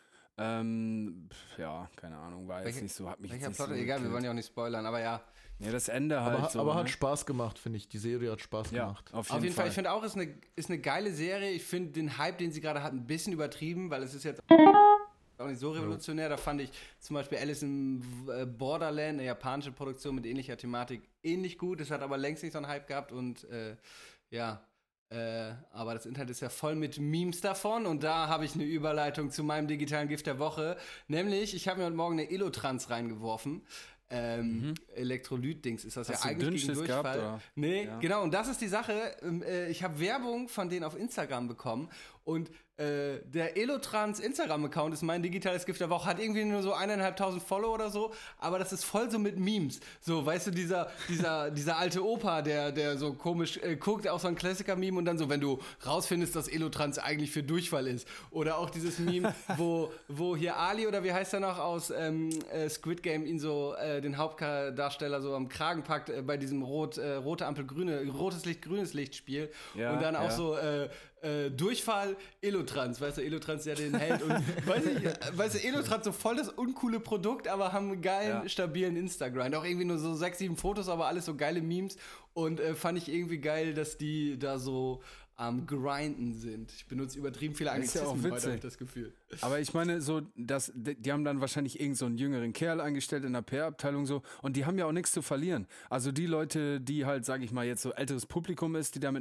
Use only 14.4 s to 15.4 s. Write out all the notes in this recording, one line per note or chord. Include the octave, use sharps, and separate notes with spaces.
E4
D#4
G4
G#4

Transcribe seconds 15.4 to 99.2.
auch nicht so revolutionär. Da fand ich zum Beispiel Alice in äh, Borderland, eine japanische Produktion mit ähnlicher Thematik, ähnlich gut. Es hat aber längst nicht so einen Hype gehabt und äh, ja. Äh, aber das Internet ist ja voll mit Memes davon und da habe ich eine Überleitung zu meinem digitalen Gift der Woche. Nämlich, ich habe mir heute Morgen eine Elotrans reingeworfen. Ähm, Elektrolyt-Dings ist das Mhm. Hast ja du eigentlich gegen Durchfall. gehabt, oder? Nee, Ja. genau, und das ist die Sache. Ähm, äh, Ich habe Werbung von denen auf Instagram bekommen und äh, der Elotrans Instagram-Account ist mein digitales Gift der Woche, hat irgendwie nur so eineinhalbtausend Follower oder so, aber das ist voll so mit Memes. So, weißt du, dieser, dieser, dieser alte Opa, der, der so komisch äh, guckt, auch so ein Klassiker-Meme und dann so, wenn du rausfindest, dass Elotrans eigentlich für Durchfall ist. Oder auch dieses Meme, wo, wo hier Ali oder wie heißt er noch aus ähm, äh, Squid Game ihn so, äh, den Hauptdarsteller so am Kragen packt äh, bei diesem rot, rote Ampel, grüne, rotes Licht, grünes Licht-Spiel. Ja, und dann auch ja. so, Durchfall, Elotrans, weißt du, Elotrans ja den hält und weiß ich, weißt du, Elotrans so voll das uncoole Produkt, aber haben einen geilen, Ja. stabilen Instagram. Auch irgendwie nur so sechs, sieben Fotos, aber alles so geile Memes und äh, fand ich irgendwie geil, dass die da so am Grinden sind. Ich benutze übertrieben viele Ist ja auch Anglizismen heute, witzig. habe ich das Gefühl. Aber ich meine, so, das, die haben dann wahrscheinlich irgend so einen jüngeren Kerl eingestellt in der PR-Abteilung so und die haben ja auch nichts zu verlieren. Also die Leute, die halt, sag ich mal, jetzt so älteres Publikum ist, die damit